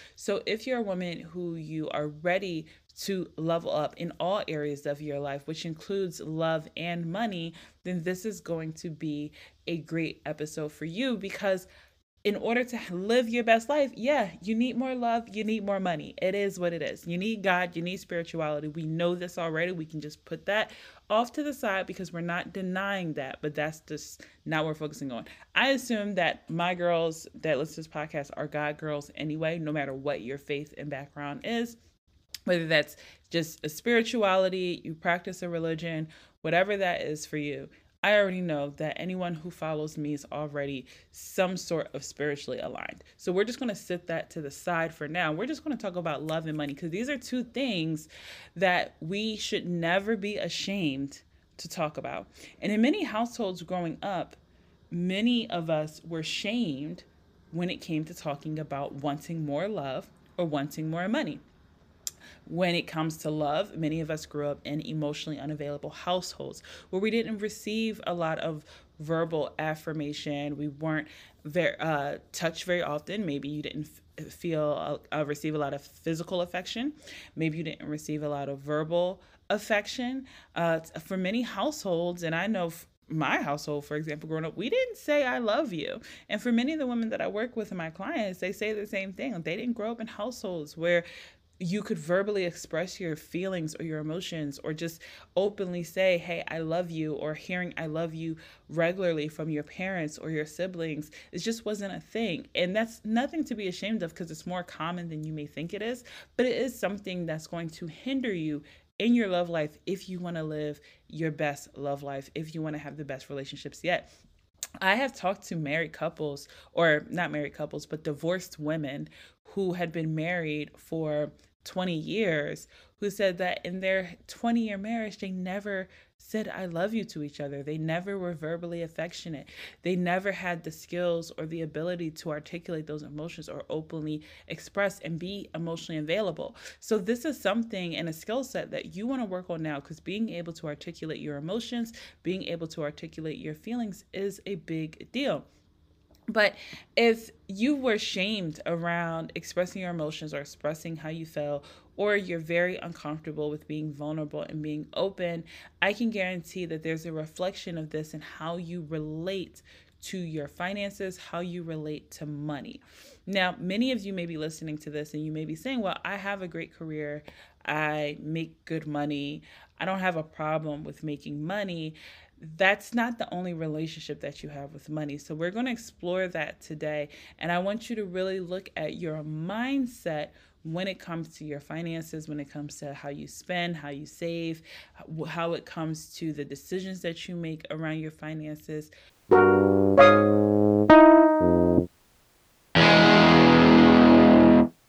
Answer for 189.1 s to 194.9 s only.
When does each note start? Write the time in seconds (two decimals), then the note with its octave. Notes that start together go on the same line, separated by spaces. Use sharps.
189.31 G2 F#4 A#4
189.98 G#2 C#5 F5 D#6
190.90 D#4 E4
191.40 F2
192.76 E2 G#3